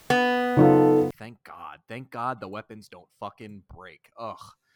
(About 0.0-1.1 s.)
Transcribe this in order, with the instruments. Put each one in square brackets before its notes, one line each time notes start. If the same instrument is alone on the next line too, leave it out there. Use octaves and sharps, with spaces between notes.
[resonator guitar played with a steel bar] B3
[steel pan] C#3 F#3 F4 [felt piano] D#4 [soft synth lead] A4